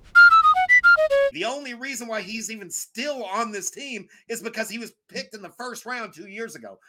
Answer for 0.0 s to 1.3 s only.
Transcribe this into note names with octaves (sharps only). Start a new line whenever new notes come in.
F6
E6
D#6
F#5
B6
F6
D#5
C#5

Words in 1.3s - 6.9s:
The only reason why he's even still on this team is because he was picked in the first round two years ago.